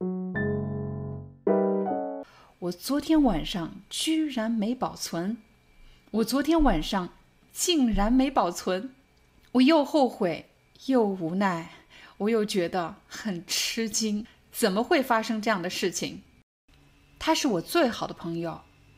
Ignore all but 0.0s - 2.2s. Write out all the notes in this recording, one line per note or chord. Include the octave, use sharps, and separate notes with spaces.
F#3
F#1 G#3 A6
G3 D#4 G4 A#4 B4 E5
C#4 A4 D#5 F#5